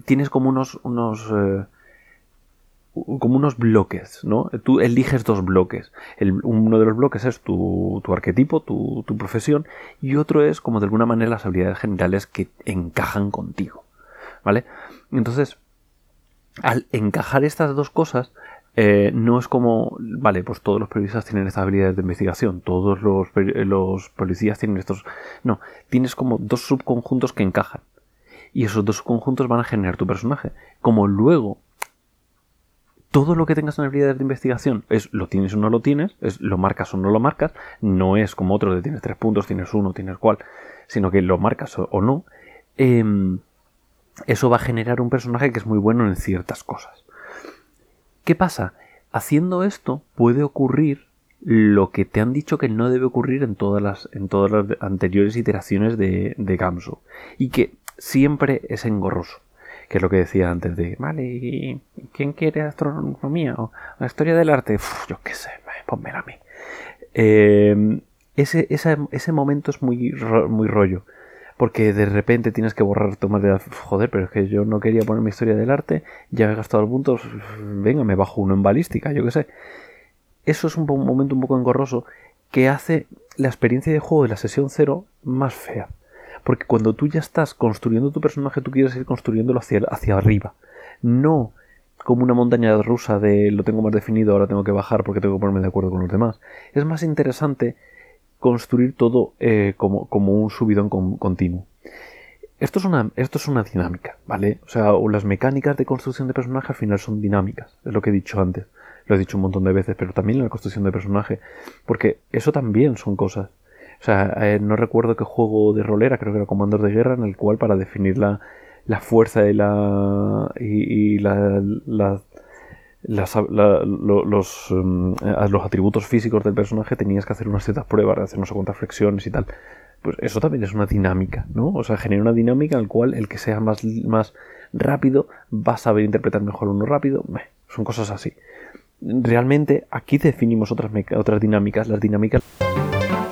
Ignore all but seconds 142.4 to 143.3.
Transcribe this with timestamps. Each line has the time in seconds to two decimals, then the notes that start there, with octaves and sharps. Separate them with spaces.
142.61 F#2 C5
142.76 D3 G3
142.92 G2 D5
143.01 C5
143.09 F#3 A3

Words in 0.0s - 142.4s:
tienes como unos unos eh, como unos bloques, ¿no? Tú eliges dos bloques. uno de los bloques es tu, arquetipo, tu, profesión, y otro es como de alguna manera las habilidades generales que encajan contigo, ¿vale? Entonces, al encajar estas dos cosas, eh, no es como, vale, pues todos los periodistas tienen estas habilidades de investigación, todos los, los policías tienen estos... No, tienes como dos subconjuntos que encajan. Y esos dos subconjuntos van a generar tu personaje. Como luego todo lo que tengas en habilidades de investigación es lo tienes o no lo tienes, es lo marcas o no lo marcas, no es como otro de tienes tres puntos, tienes uno, tienes cual, sino que lo marcas o, no, em, eso va a generar un personaje que es muy bueno en ciertas cosas. ¿Qué pasa? Haciendo esto puede ocurrir lo que te han dicho que no debe ocurrir en todas las, en todas las anteriores iteraciones de, de Gamso. Y que siempre es engorroso. Que es lo que decía antes de, vale, ¿y quién quiere astronomía o la historia del arte? yo qué sé, ponme a mí. Em, ese, ese, momento es muy, muy rollo. Porque de repente tienes que borrar tu de joder, pero es que yo no quería poner mi historia del arte, ya he gastado el punto, venga, me bajo uno en balística, yo qué sé. Eso es un momento un poco engorroso que hace la experiencia de juego de la sesión cero más fea. Porque cuando tú ya estás construyendo tu personaje, tú quieres ir construyéndolo hacia, hacia arriba. No como una montaña rusa de lo tengo más definido, ahora tengo que bajar porque tengo que ponerme de acuerdo con los demás. Es más interesante construir todo eh, como, como, un subidón continuo. Esto es, una, esto es una dinámica, ¿vale? O sea, las mecánicas de construcción de personaje al final son dinámicas, es lo que he dicho antes. Lo he dicho un montón de veces, pero también la construcción de personaje, porque eso también son cosas. O sea, eh, no recuerdo qué juego de rolera, creo que era Comandos de Guerra, en el cual para definir la, la fuerza y la. y, la, los, um, los atributos físicos del personaje tenías que hacer unas ciertas pruebas, hacer no sé flexiones y tal. Pues eso también es una dinámica, ¿no? O sea, genera una dinámica en la cual el que sea más, más rápido va a saber interpretar mejor uno rápido. son cosas así. Realmente aquí definimos otras, otras dinámicas. Las dinámicas